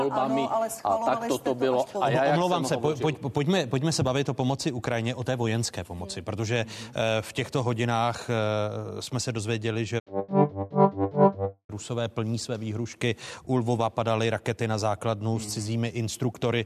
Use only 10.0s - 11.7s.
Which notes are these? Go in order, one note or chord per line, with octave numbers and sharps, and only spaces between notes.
G2
D3 G3
G2
D3 G3
G2
D3 G3
G2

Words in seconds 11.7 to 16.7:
Rusové plní své výhrušky. U Lvova padaly rakety na základnu s cizími instruktory.